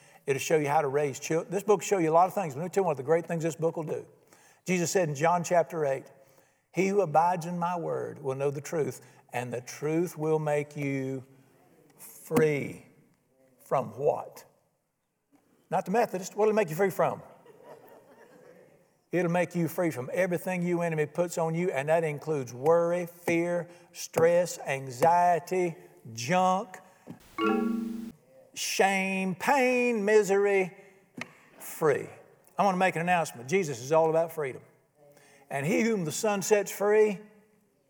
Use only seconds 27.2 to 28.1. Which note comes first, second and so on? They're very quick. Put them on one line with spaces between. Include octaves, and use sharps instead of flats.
E4 A4 G#3 G#4 A#3